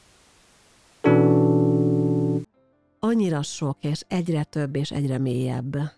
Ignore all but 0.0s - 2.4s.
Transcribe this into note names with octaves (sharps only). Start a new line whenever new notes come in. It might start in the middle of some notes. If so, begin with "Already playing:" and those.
B2 E3 C#4 D4 F#4 A4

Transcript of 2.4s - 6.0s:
annyira sok és egyre több és egyre mélyebb